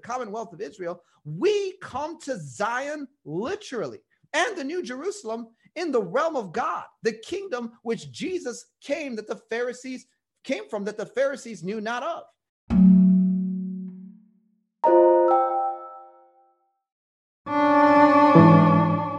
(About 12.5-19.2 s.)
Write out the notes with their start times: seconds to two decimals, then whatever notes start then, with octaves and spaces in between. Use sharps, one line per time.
12.70 F#3 A3
14.84 F4 C5 D#5 A#5
15.28 G5 E6
17.49 C#4 D4
18.35 G#2 E3